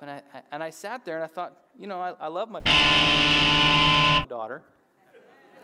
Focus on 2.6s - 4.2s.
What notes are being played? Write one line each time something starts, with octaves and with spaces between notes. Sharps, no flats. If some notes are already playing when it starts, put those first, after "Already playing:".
D#2 D3